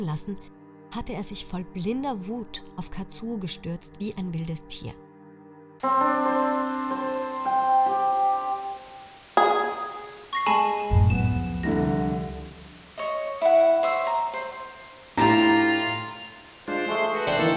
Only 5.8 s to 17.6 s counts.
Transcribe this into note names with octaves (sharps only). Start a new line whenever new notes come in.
C4
D4
C5
C5
G5
G4
G#4
C#6 A#6 C7
G#3 G#5 A5 B5
F#2 A2
C#2 F3 B3 E7
C2 D3 A#6
C#5 D#5
E4 F#5
C5 C#5 E5 D#6
A#5
C5
A2 D4 E4 F4 G4 A#5
G#3 D4 F4 C5
G#3 A3 G#4 C6
F#4 B4
D4 C5 G5
D#3 E3 A#3 A4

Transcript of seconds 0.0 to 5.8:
lassen, hatte er sich voll blinder Wut auf Katsuo gestürzt wie ein wildes Tier.